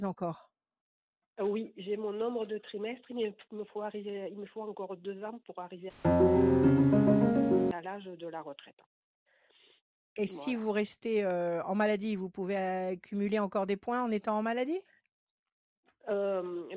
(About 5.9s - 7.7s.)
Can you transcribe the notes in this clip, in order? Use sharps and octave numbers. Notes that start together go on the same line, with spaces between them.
F2
F#3
C3
C3
C#3
C#3
G#3
G#3
A#3
C#4
F#3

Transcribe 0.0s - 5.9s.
encore? Oui, j'ai mon nombre de trimestres, mais il me faut arriver il me faut encore 2 ans pour arriver